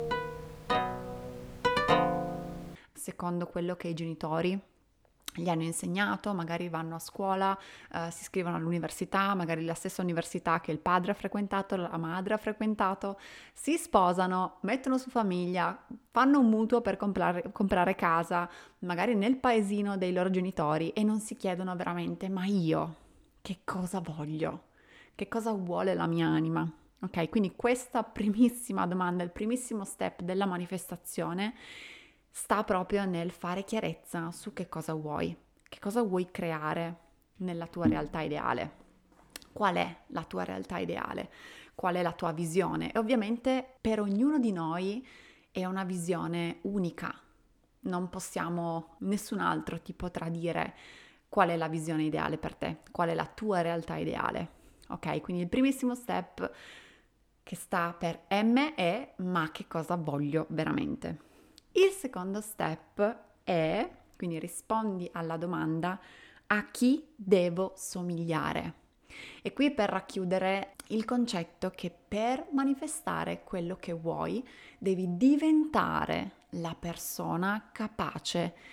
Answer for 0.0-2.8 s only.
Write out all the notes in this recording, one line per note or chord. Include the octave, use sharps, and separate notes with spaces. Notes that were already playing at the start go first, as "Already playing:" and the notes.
Already playing: D#3 A#3
B4
B2 F#3 B3 D#5
B4
D5
D3 F3 B3 D#5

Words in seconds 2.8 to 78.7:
secondo quello che i genitori gli hanno insegnato, magari vanno a scuola, eh, si iscrivono all'università, magari la stessa università che il padre ha frequentato, la madre ha frequentato, si sposano, mettono su famiglia, fanno un mutuo per comprare, comprare casa, magari nel paesino dei loro genitori e non si chiedono veramente ma io che cosa voglio? Che cosa vuole la mia anima? Ok, quindi questa primissima domanda, il primissimo step della manifestazione sta proprio nel fare chiarezza su che cosa vuoi, che cosa vuoi creare nella tua realtà ideale. qual è la tua realtà ideale, qual è la tua visione e ovviamente per ognuno di noi è una visione unica. Non possiamo, nessun altro ti potrà dire qual è la visione ideale per te, qual è la tua realtà ideale. Ok, quindi il primissimo step che sta per M è ma che cosa voglio veramente. Il secondo step è, quindi rispondi alla domanda a chi devo somigliare. E qui per racchiudere il concetto che per manifestare quello che vuoi devi diventare la persona capace